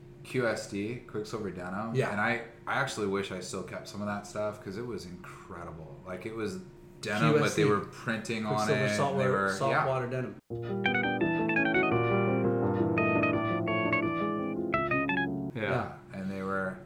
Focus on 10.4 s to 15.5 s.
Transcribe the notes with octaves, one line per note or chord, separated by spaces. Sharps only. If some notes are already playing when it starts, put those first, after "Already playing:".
A#2
G3
B3 G5
F#5
D4 G5
E3 A5
A3
A5
C#4 G#5
G5
F#4 F#5
D#5
A#2 D5
G3
C4
A#2
G2
E3
A3 D#5
D4
D#5
A2 D5
F3
A3 C#5
D4
C#5
E3 D5
G#3
C4
F4
C#2 E5
C#3 D#5
F#3 A5
G#5
A3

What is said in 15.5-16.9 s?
Yeah. Yeah. And they were.